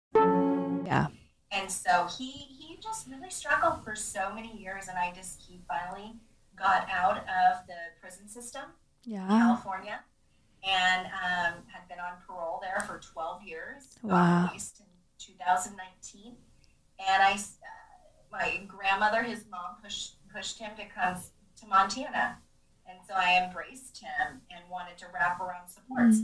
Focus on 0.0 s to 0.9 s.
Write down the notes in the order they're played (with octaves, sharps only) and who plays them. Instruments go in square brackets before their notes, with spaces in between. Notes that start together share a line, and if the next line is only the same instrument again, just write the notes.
[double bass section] F3 F#3 C#4 [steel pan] A4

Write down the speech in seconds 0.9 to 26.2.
Yeah. And so he he just really struggled for so many years, and I just he finally got out of the prison system yeah. in California, and um, had been on parole there for 12 years. Wow. Released in 2019, and I, uh, my grandmother, his mom pushed pushed him to come to Montana, and so I embraced him and wanted to wrap around supports mm-hmm.